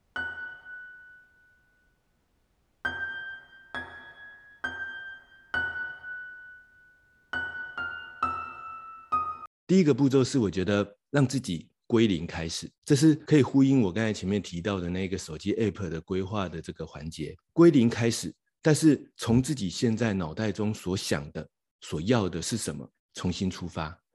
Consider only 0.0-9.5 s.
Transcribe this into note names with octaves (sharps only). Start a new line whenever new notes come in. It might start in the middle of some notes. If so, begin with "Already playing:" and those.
F#6
G6
G#6
G6
F#6
F#6
F6
E6
D#6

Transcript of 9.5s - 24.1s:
第一个步骤是我觉得让自己归零开始，这是可以呼应我刚才前面提到的那个手机 App 的规划的这个环节。归零开始，但是从自己现在脑袋中所想的、所要的是什么，重新出发。